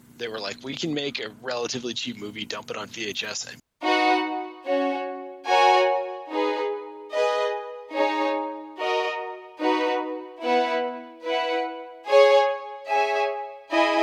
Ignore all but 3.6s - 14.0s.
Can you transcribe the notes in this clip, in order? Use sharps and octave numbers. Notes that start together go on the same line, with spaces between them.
D#4 F#4 B4 F#5
C#4 F#4 C#5
F#4 A#4 C#5 G#5
D#4 G#4 B4
G#4 B4 D#5
D#4 G#4 C#5
F#4 A#4 D#5
D#4 F#4 B4
B3 E4 B4 F#5
E4 B4 F#5
G#4 C#5 G#5
G#4 C#5 E5 G#5
E4 G#4 D#5 G#5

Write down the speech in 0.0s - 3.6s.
they were like, we can make a relatively cheap movie, dump it on VHS, and